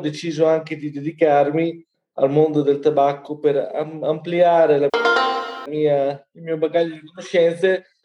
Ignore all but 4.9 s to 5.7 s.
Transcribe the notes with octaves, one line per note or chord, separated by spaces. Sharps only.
A#3
F4
C4